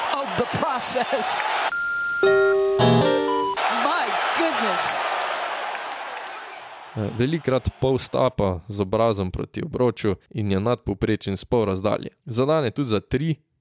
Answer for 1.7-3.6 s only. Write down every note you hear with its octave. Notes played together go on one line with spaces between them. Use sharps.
F6
G4 D#5 D#6
G#2 B2 E3 G#3 A#3
D4 A#4 C5
B5